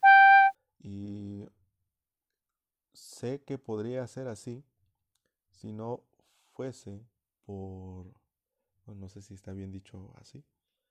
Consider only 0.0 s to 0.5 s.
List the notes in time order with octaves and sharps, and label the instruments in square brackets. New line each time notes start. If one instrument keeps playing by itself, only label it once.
[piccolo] G5